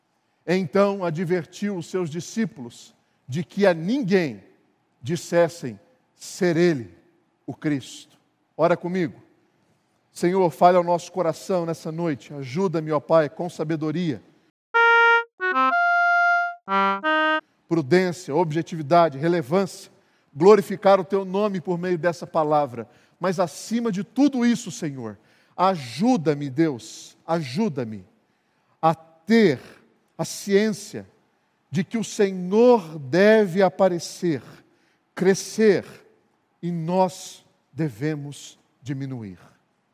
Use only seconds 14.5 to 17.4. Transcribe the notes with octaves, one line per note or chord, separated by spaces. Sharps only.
A#4
F#4
C4
F5
G3
D#4